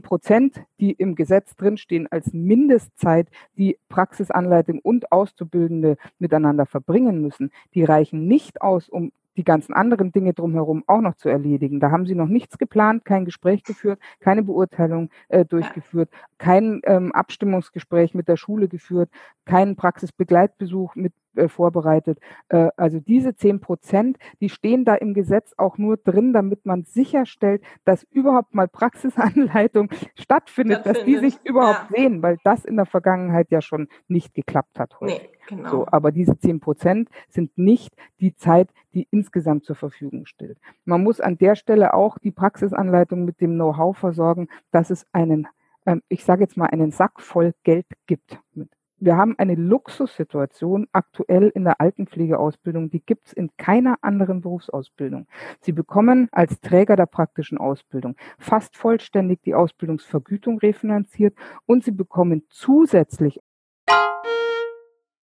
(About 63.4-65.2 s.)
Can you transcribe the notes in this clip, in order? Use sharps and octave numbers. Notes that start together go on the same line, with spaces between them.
G#4 F5 A5 C6 F6
A#4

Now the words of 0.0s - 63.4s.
Prozent, die im Gesetz drinstehen als Mindestzeit, die Praxisanleitung und Auszubildende miteinander verbringen müssen, die reichen nicht aus, um die ganzen anderen Dinge drumherum auch noch zu erledigen. Da haben sie noch nichts geplant, kein Gespräch geführt, keine Beurteilung äh, durchgeführt, kein ähm, Abstimmungsgespräch mit der Schule geführt, keinen Praxisbegleitbesuch mit äh, vorbereitet. Äh, also diese zehn Prozent, die stehen da im Gesetz auch nur drin, damit man sicherstellt, dass überhaupt mal Praxisanleitung stattfindet, stattfindet. dass die sich überhaupt ja. sehen, weil das in der Vergangenheit ja schon nicht geklappt hat heute. Nee, genau. So, aber diese zehn Prozent sind nicht die Zeit, die insgesamt zur Verfügung steht. Man muss an der Stelle auch die Praxisanleitung mit dem Know-how versorgen, dass es einen ähm, ich sage jetzt mal, einen Sack voll Geld gibt wir haben eine Luxussituation aktuell in der Altenpflegeausbildung, die gibt es in keiner anderen Berufsausbildung. Sie bekommen als Träger der praktischen Ausbildung fast vollständig die Ausbildungsvergütung refinanziert und sie bekommen zusätzlich,